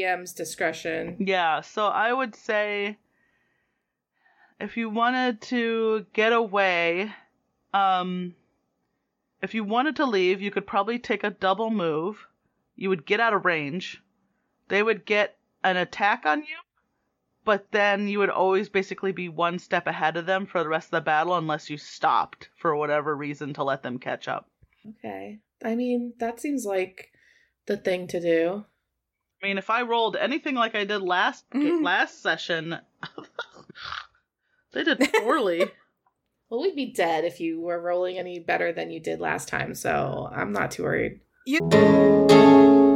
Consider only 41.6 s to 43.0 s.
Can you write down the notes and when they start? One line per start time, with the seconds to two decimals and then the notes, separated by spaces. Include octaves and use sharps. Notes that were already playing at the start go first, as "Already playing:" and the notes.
Already playing: E2
41.71 A2 G#3 C#4
42.29 A3 C#4 G#4